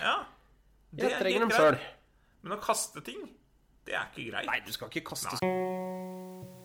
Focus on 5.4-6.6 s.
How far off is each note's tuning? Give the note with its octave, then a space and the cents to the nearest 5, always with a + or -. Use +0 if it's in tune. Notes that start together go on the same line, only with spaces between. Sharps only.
F#3 -5